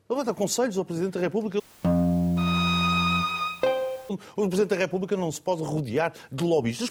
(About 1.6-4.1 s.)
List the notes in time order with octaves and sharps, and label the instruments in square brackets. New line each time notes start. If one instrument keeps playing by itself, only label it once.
[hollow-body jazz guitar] F2
[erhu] D#6
[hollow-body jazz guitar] C5 G5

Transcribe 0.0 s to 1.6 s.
Ele vai dar conselhos ao Presidente da República.